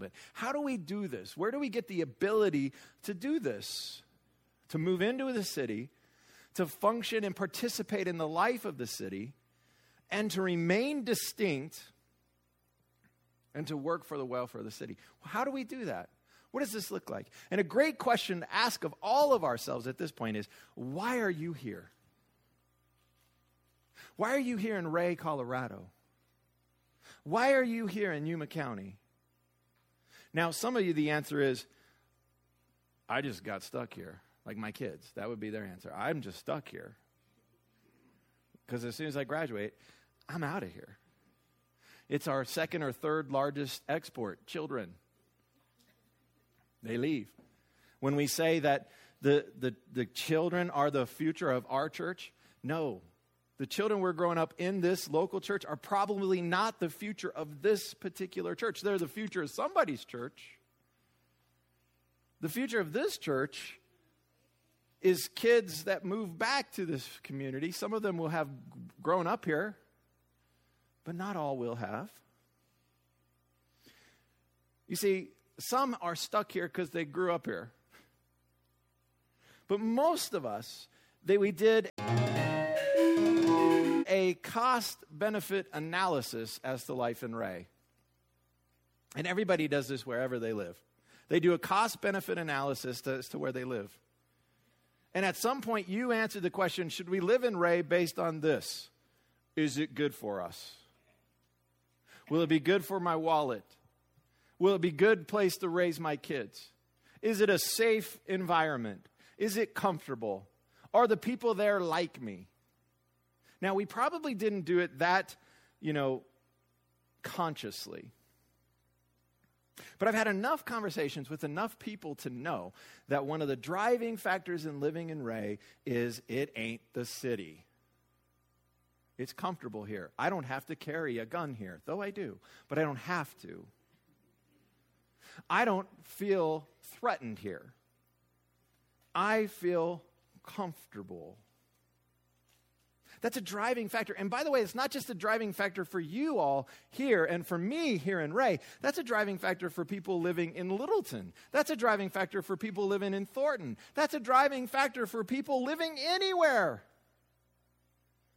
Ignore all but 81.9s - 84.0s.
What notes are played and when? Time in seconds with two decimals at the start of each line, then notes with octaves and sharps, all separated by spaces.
81.98 G#2
82.08 A#2
82.17 B2
82.27 C#3
82.36 D#3 D#5
82.76 C#5
82.96 E4
83.17 G#3
83.26 A#3
83.37 F#3
83.42 D#3
83.47 E3
83.57 F#4
83.70 E4
83.84 C#4